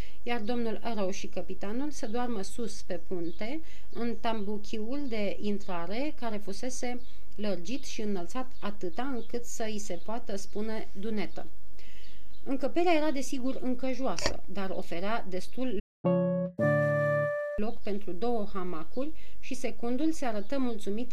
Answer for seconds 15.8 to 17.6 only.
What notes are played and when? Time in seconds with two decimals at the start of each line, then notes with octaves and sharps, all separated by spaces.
16.04 C#2 F3 C#5
16.59 A2 D3 D5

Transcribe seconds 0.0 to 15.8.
iar domnul Arrow și capitanul să doarmă sus pe punte, în tambuchiul de intrare care fusese lărgit și înălțat atâta încât să îi se poată spune dunetă. Încăperea era desigur încă joasă, dar oferea destul